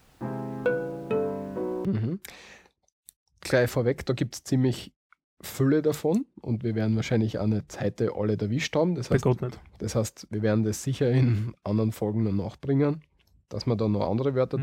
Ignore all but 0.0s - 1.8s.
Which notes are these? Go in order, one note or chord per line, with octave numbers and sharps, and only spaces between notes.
C3 E3 G#3 C4 E4
C#3 E3 G3 B4
G2 D3 G3 C4 A4
F#3 B3 D#4 F#4 B4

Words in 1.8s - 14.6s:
Mhm. Gleich vorweg, da gibt es ziemlich Fülle davon und wir werden wahrscheinlich auch nicht heute alle erwischt haben. Das Bei heißt, Gott nicht. das heißt, wir werden das sicher in anderen Folgen noch nachbringen, dass wir da noch andere Wörter Mhm.